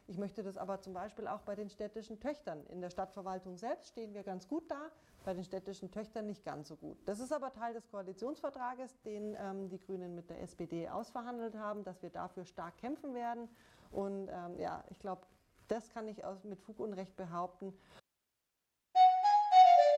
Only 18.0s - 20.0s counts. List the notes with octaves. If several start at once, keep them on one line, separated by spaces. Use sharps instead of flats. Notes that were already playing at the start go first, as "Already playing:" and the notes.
F#5
G#5
F#5
F5
D5